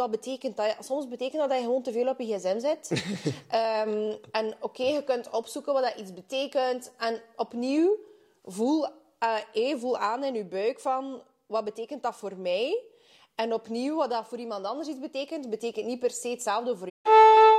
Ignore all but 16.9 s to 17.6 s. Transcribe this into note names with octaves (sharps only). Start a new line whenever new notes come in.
A4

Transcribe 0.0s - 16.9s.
Wat betekent dat? Ja, soms betekent dat dat je gewoon te veel op je gsm zit. Ehm, en oké, je kunt opzoeken wat dat iets betekent. En opnieuw, voel, eh, voel aan in je buik van, wat betekent dat voor mij? En opnieuw, wat dat voor iemand anders iets betekent, betekent niet per se hetzelfde voor